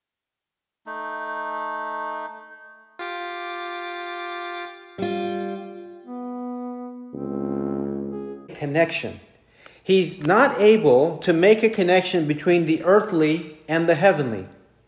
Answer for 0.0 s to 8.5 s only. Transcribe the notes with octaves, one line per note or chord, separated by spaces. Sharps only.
A3 D#4
F4 G4 D6
G3 F4
B3
C#2 C4
G#4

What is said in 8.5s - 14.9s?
connection. He's not able to make a connection between the earthly and the heavenly.